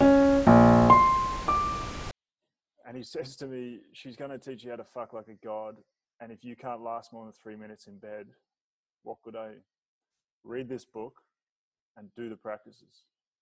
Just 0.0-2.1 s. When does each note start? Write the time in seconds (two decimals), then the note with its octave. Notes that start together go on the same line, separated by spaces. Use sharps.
0.01 C#4
0.47 A#1
0.90 C6
1.48 D6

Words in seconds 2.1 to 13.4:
And he says to me, She's going to teach you how to fuck like a god. And if you can't last more than three minutes in bed, what could I read this book and do the practices?